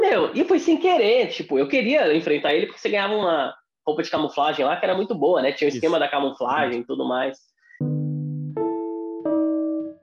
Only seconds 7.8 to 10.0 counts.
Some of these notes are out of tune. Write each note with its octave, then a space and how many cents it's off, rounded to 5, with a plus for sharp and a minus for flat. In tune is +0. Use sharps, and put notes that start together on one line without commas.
D3 +35 B3 +0
E4 +20 A4 +0
D#4 +40 D5 +0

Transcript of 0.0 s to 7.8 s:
meu, e foi sem querer, tipo, eu queria enfrentar ele porque você ganhava uma roupa de camuflagem lá que era muito boa, né? Tinha o esquema Isso. da camuflagem e tudo mais.